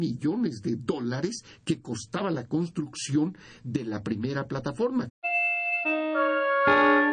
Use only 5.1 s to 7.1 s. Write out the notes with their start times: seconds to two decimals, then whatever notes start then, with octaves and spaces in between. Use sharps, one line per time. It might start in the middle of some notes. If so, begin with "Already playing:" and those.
5.24 F5 E7
5.85 D#4
6.15 C#5 F6
6.67 D4 G#4